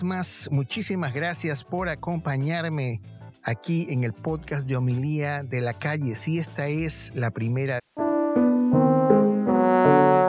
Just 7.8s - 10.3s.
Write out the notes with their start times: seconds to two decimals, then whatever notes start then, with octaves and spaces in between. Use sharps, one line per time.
7.98 D4 E4
8.36 B3
8.72 D#3 C4
9.10 G#3
9.47 F#3 B3
9.85 D3